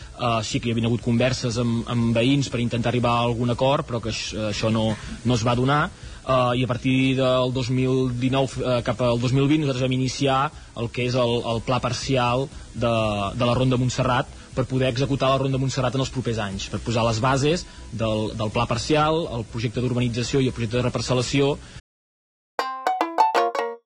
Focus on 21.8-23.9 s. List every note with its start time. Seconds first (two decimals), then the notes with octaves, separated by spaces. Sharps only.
22.59 C4
22.87 F#5
23.01 E4
23.18 F#5 A5
23.35 A#3 F4 C#5
23.55 A#3 C#5